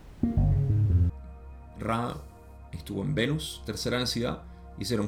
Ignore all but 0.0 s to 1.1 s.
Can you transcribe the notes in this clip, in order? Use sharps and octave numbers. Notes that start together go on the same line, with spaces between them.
A#3
G1
C#3
G#2
F2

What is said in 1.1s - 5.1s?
Ra estuvo en Venus, tercera densidad, hicieron